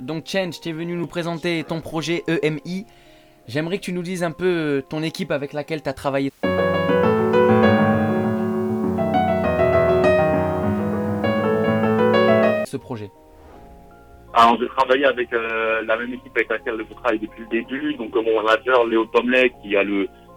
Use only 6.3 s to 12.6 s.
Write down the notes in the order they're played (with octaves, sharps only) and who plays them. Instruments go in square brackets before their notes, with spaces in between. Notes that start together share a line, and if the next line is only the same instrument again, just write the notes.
[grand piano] F#2 C#5
E3 C#5
E3 C#5
F#2 B4
A2 A4
F#3
F#3 B4
A2
G#2 C#5
D#3
G#2
F#3
A2
F#3
F#3
A2
F#2
D#3 E5
F#2 F#5
F#3 E5
E2 D#5
B2 E5
E2 E5
F#3 E5
F#2 D#5
D#3
F#2
F#3
G#2
E3
E3
G#2
A2 C#5
E3
A4
E3
A2 C#5
A2 A4
F#3 B4
F#3 C#5
A2 E5
D#5